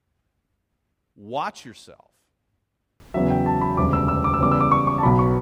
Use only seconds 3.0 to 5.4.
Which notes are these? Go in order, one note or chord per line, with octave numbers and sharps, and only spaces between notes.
E2 C#3 F#3 E5
G5
A5
B5
E1 D2 C#3 G3 D6
E6
E6
D6
E6
E2 C#3 G3 D6
E6
D6
C#6
C#6
A5
B1 B2 F#3 B5
C#6